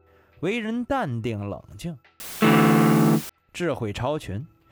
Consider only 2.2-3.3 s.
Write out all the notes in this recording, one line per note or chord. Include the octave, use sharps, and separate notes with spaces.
D3 E3 A3